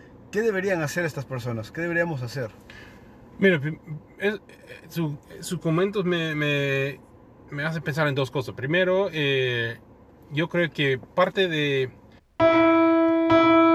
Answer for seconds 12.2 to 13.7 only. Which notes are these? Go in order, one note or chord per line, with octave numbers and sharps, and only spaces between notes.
E4
E4